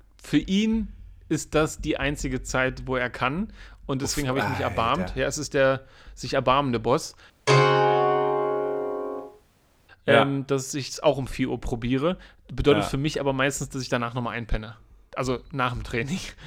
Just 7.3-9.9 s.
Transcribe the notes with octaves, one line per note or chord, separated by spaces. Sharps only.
C#3 C4 D#4 F#4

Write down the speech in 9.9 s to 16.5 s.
ja. ähm, dass ich es auch um 4 Uhr probiere. Bedeutet ja. für mich aber meistens, dass ich danach nochmal einpenne. Also nach dem Training.